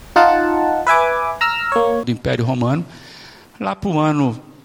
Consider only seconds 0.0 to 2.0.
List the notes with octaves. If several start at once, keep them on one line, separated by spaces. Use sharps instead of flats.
D#4 F4 F#5 A5
B4 E5 G#5 D6
A#5 E6 F6
A#3 C#5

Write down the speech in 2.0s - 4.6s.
do Império Romano. Lá para o ano